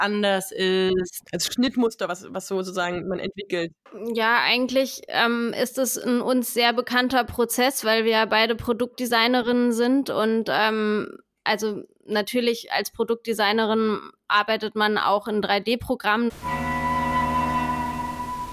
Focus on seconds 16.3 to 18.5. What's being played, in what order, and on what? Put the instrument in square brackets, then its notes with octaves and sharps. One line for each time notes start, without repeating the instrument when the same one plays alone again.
[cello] D#2 B3 [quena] B5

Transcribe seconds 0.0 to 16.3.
anders ist? Als Schnittmuster, was, was sozusagen man entwickelt. Ja, eigentlich ähm, ist es ein uns sehr bekannter Prozess, weil wir ja beide Produktdesignerinnen sind und ähm, also natürlich als Produktdesignerin arbeitet man auch in 3D-Programmen.